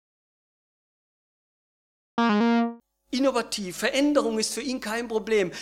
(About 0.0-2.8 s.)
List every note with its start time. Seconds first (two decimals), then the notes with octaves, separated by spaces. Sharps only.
2.18 A#3
2.29 G#3
2.41 A#3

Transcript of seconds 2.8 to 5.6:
Innovativ. Veränderung ist für ihn kein Problem.